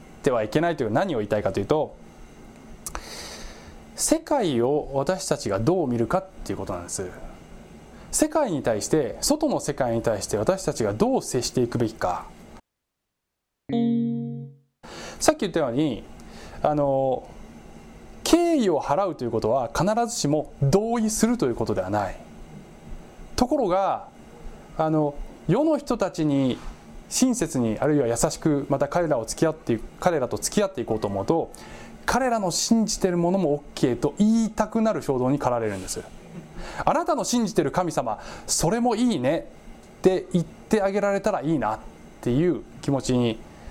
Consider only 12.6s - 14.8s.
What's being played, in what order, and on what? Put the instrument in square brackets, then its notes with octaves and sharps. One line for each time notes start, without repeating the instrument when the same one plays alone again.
[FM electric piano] C#3 A#3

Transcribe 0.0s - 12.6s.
てはいけないという何を言いたいかというと世界を私たちがどう見るかっていうことなんです。世界に対して外の世界に対して私たちがどう接していくべきか。